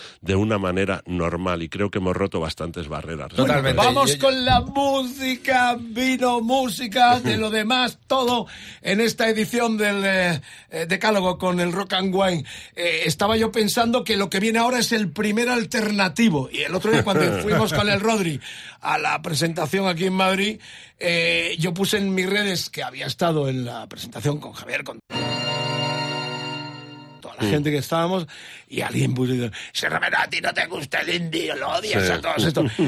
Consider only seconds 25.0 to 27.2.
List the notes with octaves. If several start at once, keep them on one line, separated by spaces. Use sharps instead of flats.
B2 D3 A#5 F6